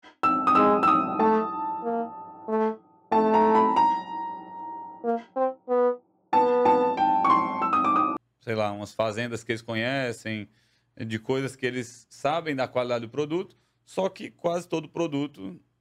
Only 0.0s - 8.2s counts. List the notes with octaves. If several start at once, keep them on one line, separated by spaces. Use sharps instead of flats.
E6
D#6
G#3 E6
E6
D#6
A3 A5
A#3
A3
A3 A5
A#5
B5
A#5
A#3
C4
B3
B3 A5
A5
G5
C#6
C6
E6
D#6
D6
D#6